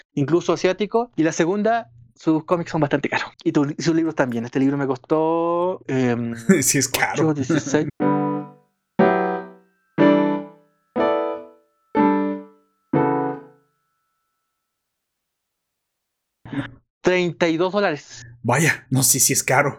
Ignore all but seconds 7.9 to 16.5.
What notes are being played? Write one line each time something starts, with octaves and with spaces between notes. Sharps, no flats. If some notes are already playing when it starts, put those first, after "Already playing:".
D3 G3 B3
F#3 B3 E4 G4
E3 G3 D4 A4 D5
B3 E4 A4 D5
G3 D4 A4
C#3 E3 B3 F#4 A4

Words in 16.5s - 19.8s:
32 dólares. Vaya, no sé si es caro.